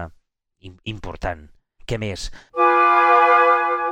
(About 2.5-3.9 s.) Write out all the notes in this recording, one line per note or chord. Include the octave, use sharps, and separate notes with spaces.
F4 B4 G#5 D6